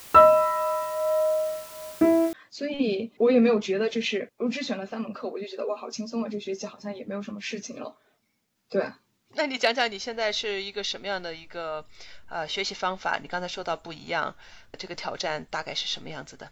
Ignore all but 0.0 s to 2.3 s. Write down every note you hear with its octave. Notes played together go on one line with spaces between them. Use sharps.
D#5 B5 E6
E4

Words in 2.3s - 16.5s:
所以我也没有觉得这是我只选了三门课，我就觉得哇好轻松啊，这学期好像也没有什么事情了。对，那你讲讲你现在是一个什么样的一个呃学习方法？你刚才说到不一样。这个挑战大概是什么样子的？